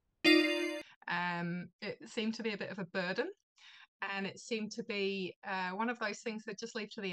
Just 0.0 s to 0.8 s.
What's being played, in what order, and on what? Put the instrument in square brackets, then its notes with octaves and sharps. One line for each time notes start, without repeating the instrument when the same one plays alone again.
[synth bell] D#4 F4 D5 C7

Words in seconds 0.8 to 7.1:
Um, it seemed to be a bit of a burden and it seemed to be uh, one of those things that just leave to the